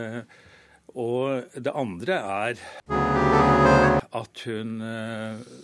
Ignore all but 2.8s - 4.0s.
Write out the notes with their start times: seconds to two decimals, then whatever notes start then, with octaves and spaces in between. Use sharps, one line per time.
2.89 D2 C#3 F#3 B3 G#4
3.15 G4
3.32 A4
3.39 G#4
3.64 C5
3.82 C#5